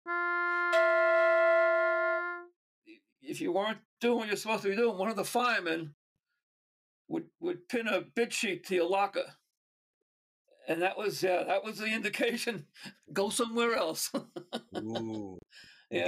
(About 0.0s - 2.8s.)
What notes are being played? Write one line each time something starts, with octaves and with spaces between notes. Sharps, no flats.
F4
E5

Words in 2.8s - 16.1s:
if you weren't doing what you're supposed to be doing, one of the firemen would would pin a bid sheet to your locker, and that was uh, that was the indication. Go somewhere else. Ooh, yeah.